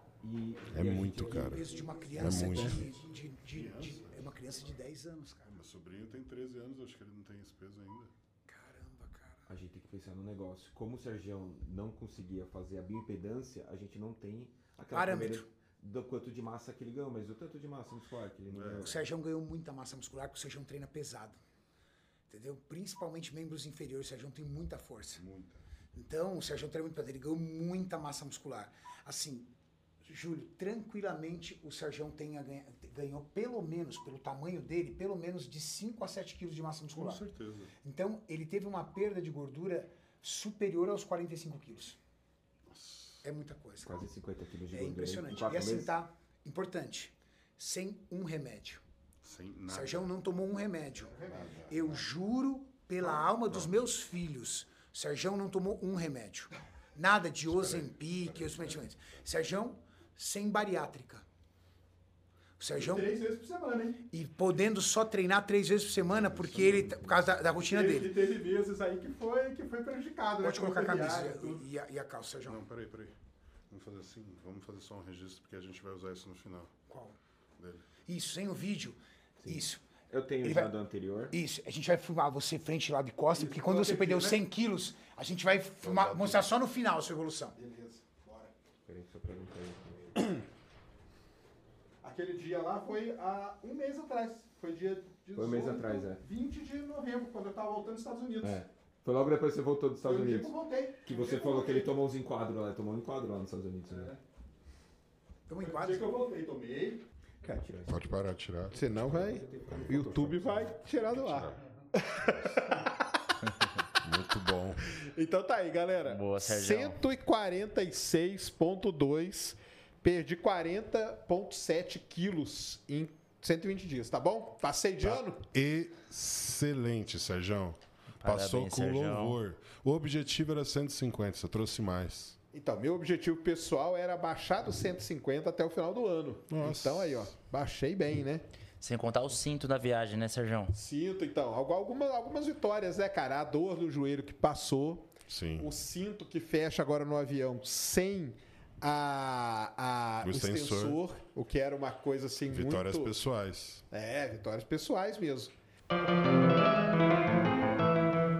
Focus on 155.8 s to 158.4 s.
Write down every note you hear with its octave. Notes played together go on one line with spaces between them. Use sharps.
F3 D5
F3 D5
C3 D5
E3
E5
G#3 D5
E5
G#3
E3
E4
F3 F4
A2
C4 G#4
A2
E3 E5
E4
E3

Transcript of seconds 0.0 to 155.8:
E, É e muito, cara. O peso de uma criança É muito. de, de- de- de- É uma criança de 10 anos, cara. Meu sobrinho tem 13 anos, acho que ele não tem esse peso ainda. A gente tem que pensar no negócio. Como o Sergião não conseguia fazer a bioimpedância, a gente não tem aquela Parâmetro. do quanto de massa que ele ganhou, mas o tanto de massa muscular que ele não ganhou. O Sérgio ganhou muita massa muscular porque o Sérgio treina pesado. Entendeu? Principalmente membros inferiores. O Sérgio tem muita força. Muita. Então, o Sérgio treina muito pesado. Ele ganhou muita massa muscular. Assim, Júlio, tranquilamente o Sérgio tenha ganha, ganhou pelo menos, pelo tamanho dele, pelo menos de 5 a 7 quilos de massa Com muscular. certeza. Então, ele teve uma perda de gordura superior aos 45 quilos. É muita coisa. Quase 50 quilos de É gordura. em impressionante. E assim, meses. tá? Importante. Sem um remédio. Sem O nada. Sérgio não tomou um remédio. Eu juro pela alma dos meus filhos, o Sérgio não tomou um remédio. Nada de Ozempic, os medicamentos. Sérgio sem bariátrica. O Sérgio Três vezes por semana, hein? e podendo só treinar três vezes por semana porque ele por causa da, da rotina Teve, dele. teve meses aí que foi, que foi prejudicado, Pode né? colocar a camisa tudo. e a, e a calça, Sérgio. Não, peraí, peraí. Vamos fazer assim, vamos fazer só um registro, porque a gente vai usar isso no final Qual? dele. Isso, sem o vídeo. Isso. Eu tenho Ele já vai- do anterior. Isso, a gente vai filmar você frente lá de costas, porque quando você perdeu 100 quilos, a gente vai filmar- mostrar só no final a sua evolução. Beleza, bora. Peraí, só perguntar aí. Aquele dia lá foi há um mês atrás. Foi dia 18, Foi um mês atrás, é. 20 de novembro, quando eu tava voltando dos Estados Unidos. É. Foi logo depois que você voltou dos Estados Foi o dia que Unidos. eu voltei. Que Foi você falou que ele tomou uns enquadros lá. Ele tomou um enquadro lá nos Estados Unidos, né? Tamo em Foi o quadro. dia que eu voltei, tomei. Cara, tira isso. Pode parar de tirar. Senão vai. O YouTube vai tirar do ar. Muito bom. Então tá aí, galera. Boa, Sérgio. 146,2. Perdi 40,7 quilos em 120 dias, tá bom? Passei de ano? Excelente, Sérgio. Passou com Sérgio. louvor. O objetivo era 150, você trouxe mais. Então, meu objetivo pessoal era baixar dos 150 até o final do ano. Nossa. Então aí, ó, baixei bem, né? Sem contar o cinto da viagem, né, Sérgio? Cinto, então. Algu- Algumas, algumas vitórias, né, cara? A dor do joelho que passou. Sim. O cinto que fecha agora no avião sem a, a, O extensor. extensor. o que era uma coisa assim Vitórias muito... pessoais. É, vitórias pessoais mesmo.